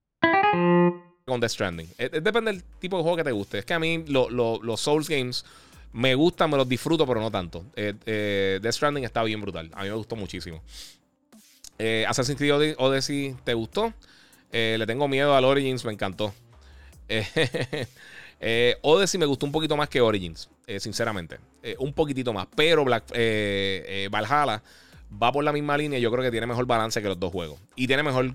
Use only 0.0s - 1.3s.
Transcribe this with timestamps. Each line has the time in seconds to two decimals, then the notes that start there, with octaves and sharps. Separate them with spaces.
0.24 E4
0.33 G4
0.43 G#4
0.53 F3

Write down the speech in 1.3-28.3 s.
con Death Stranding. Eh, eh, depende del tipo de juego que te guste. Es que a mí los Souls Games me gustan, me los disfruto, pero no tanto. Death Stranding está bien brutal. A mí me gustó muchísimo. Assassin's Creed Odyssey, ¿te gustó? le tengo miedo al Origins, me encantó. Odyssey me gustó un poquito más que Origins, sinceramente. un poquitito más. Pero Black, Valhalla va por la misma línea. Yo creo que tiene mejor balance que los dos juegos. Y tiene mejor